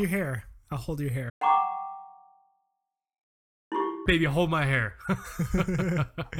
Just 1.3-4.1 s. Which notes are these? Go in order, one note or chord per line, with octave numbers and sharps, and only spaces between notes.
F#5 G5 A#5 C#6 D6
E4 F4 G4 C#6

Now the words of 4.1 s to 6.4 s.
Baby, hold my hair.